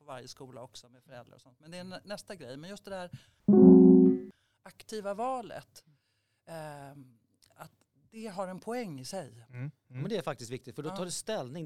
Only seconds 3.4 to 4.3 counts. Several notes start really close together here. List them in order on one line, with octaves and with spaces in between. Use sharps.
G#3 F#4 C4 F#3